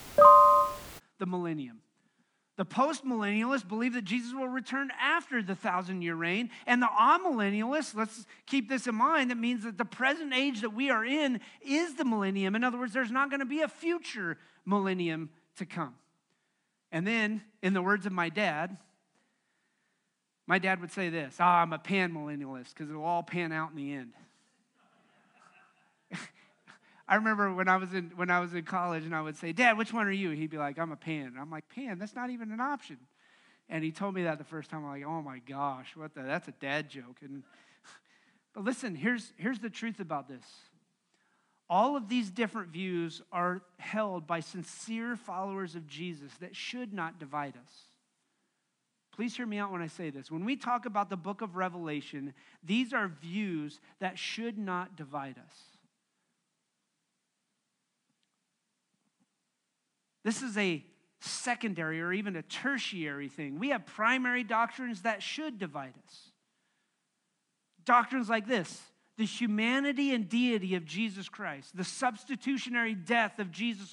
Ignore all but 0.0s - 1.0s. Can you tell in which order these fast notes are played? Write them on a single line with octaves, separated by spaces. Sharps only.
D5 D#6 C6